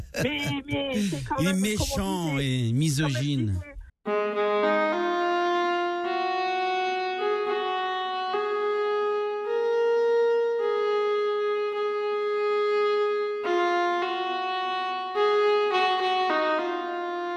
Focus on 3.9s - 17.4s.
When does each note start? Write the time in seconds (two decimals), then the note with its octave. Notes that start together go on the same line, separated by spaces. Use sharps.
4.07 G#3
4.35 G#3
4.63 D#4
4.92 F4
6.05 F#4
7.19 G#4
7.48 F#4
8.33 G#4
9.47 A#4
10.60 G#4
11.75 G#4
13.45 F4
14.02 F#4
15.16 G#4
15.72 F#4
16.01 F#4
16.30 D#4
16.58 F4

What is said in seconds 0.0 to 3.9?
Mais, mais c'est quand Il est méchant et misogyne.